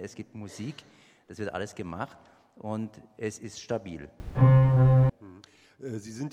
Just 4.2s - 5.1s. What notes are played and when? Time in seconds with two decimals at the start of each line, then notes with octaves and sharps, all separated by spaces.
4.36 C3
4.76 C3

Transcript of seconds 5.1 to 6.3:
Mhm. Äh, Sie sind